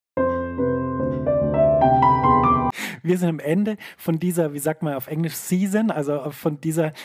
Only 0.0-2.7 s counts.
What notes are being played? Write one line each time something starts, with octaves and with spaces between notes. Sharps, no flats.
F2 C5
C3 B4
D2 C5
D5
D2
E5
C3 G5
B5
E2 C6
D6